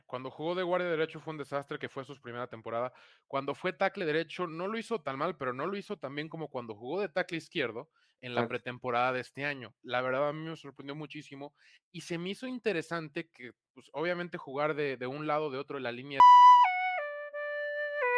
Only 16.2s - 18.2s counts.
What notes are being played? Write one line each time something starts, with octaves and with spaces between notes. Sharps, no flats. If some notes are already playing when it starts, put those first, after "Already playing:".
Already playing: B5
F#5
D5
D5
B4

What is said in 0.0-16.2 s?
Cuando jugó de guardia derecho fue un desastre, que fue su primera temporada. Cuando fue tackle derecho no lo hizo tan mal, pero no lo hizo tan bien como cuando jugó de tackle izquierdo en la pretemporada de este año. La verdad a mí me sorprendió muchísimo y se me hizo interesante que, pues, obviamente jugar de, un lado o de otro de la línea